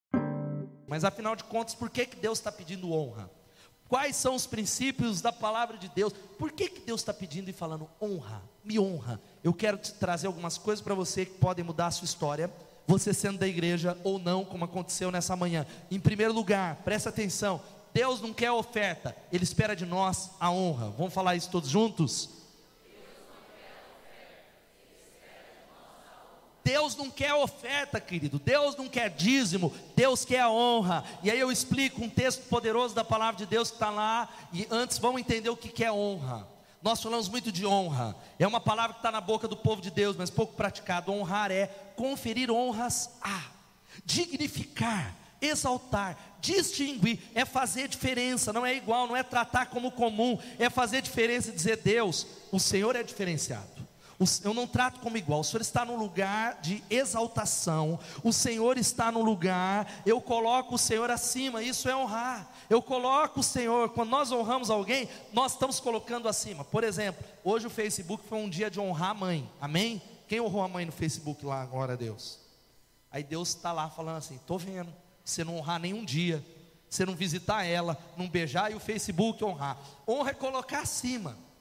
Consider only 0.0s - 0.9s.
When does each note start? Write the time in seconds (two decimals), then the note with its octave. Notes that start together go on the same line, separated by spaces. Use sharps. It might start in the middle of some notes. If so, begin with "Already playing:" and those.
0.14 D3 D#3 G3 A#3 C4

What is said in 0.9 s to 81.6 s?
Mas afinal de contas, por que, que Deus está pedindo honra? Quais são os princípios da palavra de Deus? Por que, que Deus está pedindo e falando honra, me honra? Eu quero te trazer algumas coisas para você que podem mudar a sua história você sendo da igreja ou não, como aconteceu nessa manhã. Em primeiro lugar, presta atenção: Deus não quer oferta, Ele espera de nós a honra. Vamos falar isso todos juntos? Deus não quer oferta, querido. Deus não quer dízimo. Deus quer a honra. E aí eu explico um texto poderoso da palavra de Deus que está lá. E antes vamos entender o que é honra. Nós falamos muito de honra, é uma palavra que está na boca do povo de Deus, mas pouco praticado. Honrar é conferir honras a, dignificar, exaltar, distinguir, é fazer diferença, não é igual, não é tratar como comum, é fazer diferença e dizer: Deus, o Senhor é diferenciado. Eu não trato como igual, o Senhor está no lugar de exaltação, o Senhor está no lugar, eu coloco o Senhor acima, isso é honrar. Eu coloco o Senhor, quando nós honramos alguém, nós estamos colocando acima. Por exemplo, hoje o Facebook foi um dia de honrar a mãe, amém? Quem honrou a mãe no Facebook lá, glória a Deus? Aí Deus está lá falando assim: estou vendo, você não honrar nenhum dia, você não visitar ela, não beijar e o Facebook honrar. Honra é colocar acima